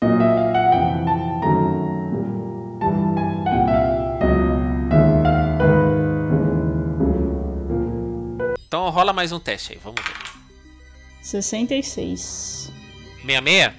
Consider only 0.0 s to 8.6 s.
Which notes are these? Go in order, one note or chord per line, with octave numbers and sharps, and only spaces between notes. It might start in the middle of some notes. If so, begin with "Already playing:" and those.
A#2 F#3 A#3 D#5
E5
F5
F#5
F2 C3 E3 G5
A5
F#2 D#3 F#3 A3 A#5
A#2 G3 A#3
G2 E3 G3 A5
G#5
F#5
C2 A#2 G3 G5
E5
F5
C#2 B2 F#3 D#5
D#2 D#3 G#3 E5
F5
G#2 D#3 G#3 B4
D#2 C#3 E3 G#3
C#2 C#3 F#3 A3
A#2 F3 A#3
B4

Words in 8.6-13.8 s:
Então rola mais um teste aí, vamos ver. 66. 66?